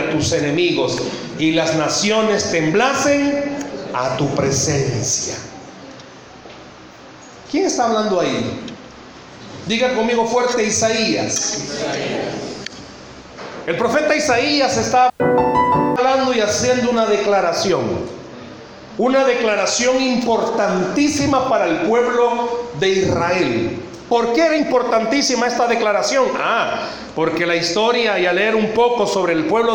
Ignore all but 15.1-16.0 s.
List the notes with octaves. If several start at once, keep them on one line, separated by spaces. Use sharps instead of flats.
F2 D3 F#3 B3 B4
A5
B5
D3 F#3 B3 A5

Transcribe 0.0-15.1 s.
a tus enemigos y las naciones temblasen a tu presencia. ¿Quién está hablando ahí? Diga conmigo fuerte Isaías. El profeta Isaías está